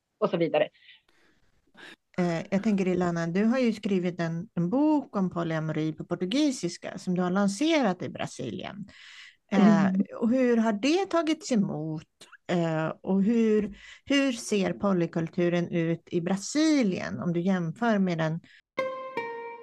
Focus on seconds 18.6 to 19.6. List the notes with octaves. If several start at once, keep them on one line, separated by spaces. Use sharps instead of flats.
C5
A#4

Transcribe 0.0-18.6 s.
och så vidare. Eh, jag tänker Ilana, du har ju skrivit en, en bok om polyamori på portugisiska som du har lanserat i Brasilien. Eh, Mm. och hur har det tagits emot? Eh, och hur, hur ser polykulturen ut i Brasilien om du jämför med den